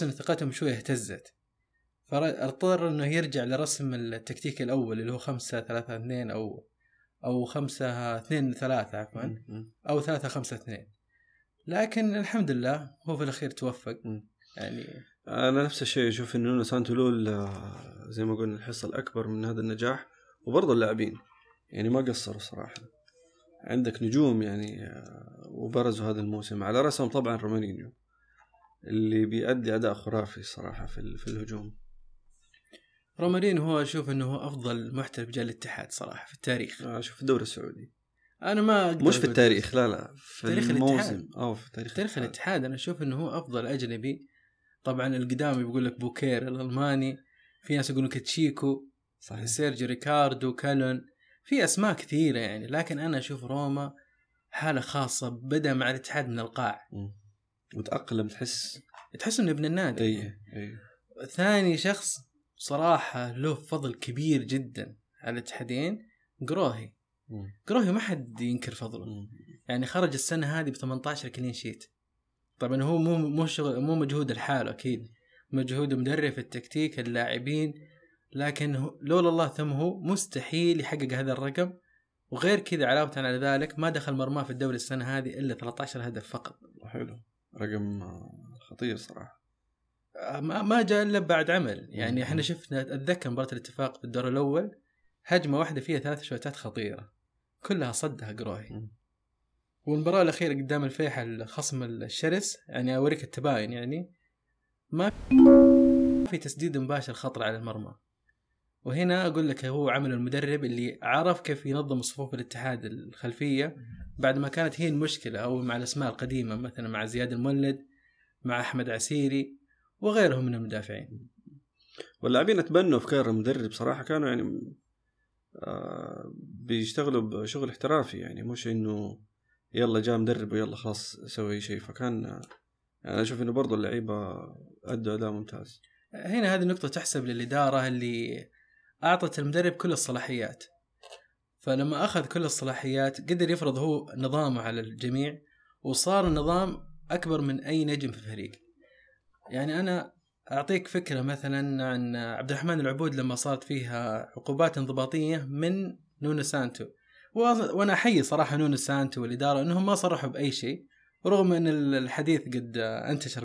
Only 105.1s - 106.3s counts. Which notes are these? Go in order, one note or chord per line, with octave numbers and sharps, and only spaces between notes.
C4
E4
C#5